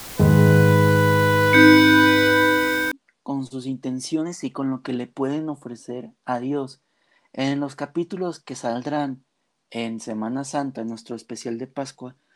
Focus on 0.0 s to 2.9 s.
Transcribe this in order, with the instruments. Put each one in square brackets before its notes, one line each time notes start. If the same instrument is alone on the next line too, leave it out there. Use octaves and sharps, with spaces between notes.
[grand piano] G#2 D#3 [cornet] B4
[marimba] C4 D#4 [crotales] G6 C#7